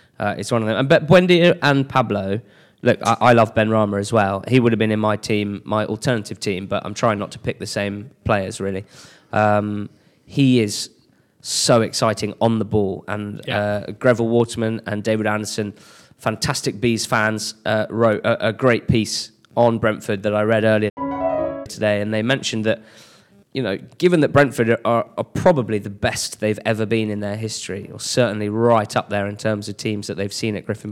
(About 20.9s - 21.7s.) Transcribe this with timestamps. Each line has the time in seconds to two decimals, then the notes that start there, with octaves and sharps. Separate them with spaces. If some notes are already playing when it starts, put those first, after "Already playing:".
20.97 C#4 B5
21.11 F#5
21.20 E5
21.29 D#5
21.38 E4 C#5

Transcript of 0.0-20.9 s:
uh, is one of them. And but Buendia and Pablo, look, I, I love Benrahma as well. He would have been in my team, my alternative team, but I'm trying not to pick the same players really. Um, he is so exciting on the ball, and Yeah. uh, Greville Waterman and David Anderson, fantastic bees fans, uh, wrote a, a great piece on Brentford that I read earlier